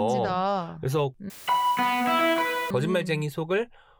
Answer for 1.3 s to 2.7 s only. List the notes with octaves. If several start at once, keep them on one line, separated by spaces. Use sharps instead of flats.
B5
B3
E4
E4
B4